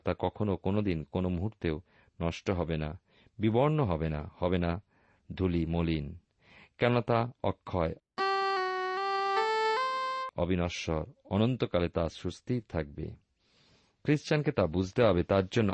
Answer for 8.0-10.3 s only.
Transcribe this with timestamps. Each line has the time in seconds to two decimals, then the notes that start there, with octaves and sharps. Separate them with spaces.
8.18 G4
8.57 F#4
8.97 G4
9.37 A4
9.76 C5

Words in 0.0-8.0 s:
তা কখনো কোনোদিন কোনো মুহূর্তেও নষ্ট হবে না, বিবর্ণ হবে না হবে না ধুলি মলিন। কেননা তা অক্ষয়,